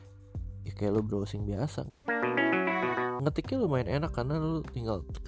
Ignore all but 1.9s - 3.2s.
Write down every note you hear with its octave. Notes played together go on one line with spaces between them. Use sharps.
A#3 D4
B2
C#4 E4
F#3
E4 F#4
B2
B2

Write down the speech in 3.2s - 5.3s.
Ngetiknya lumayan enak karena lu tinggal